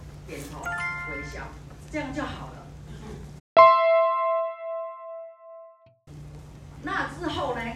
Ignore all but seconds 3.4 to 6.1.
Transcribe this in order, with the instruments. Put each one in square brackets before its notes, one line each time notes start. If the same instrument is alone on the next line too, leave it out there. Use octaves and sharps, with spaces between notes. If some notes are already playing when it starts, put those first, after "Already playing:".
[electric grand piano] E5 C6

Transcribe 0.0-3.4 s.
点头微笑，这样就好了。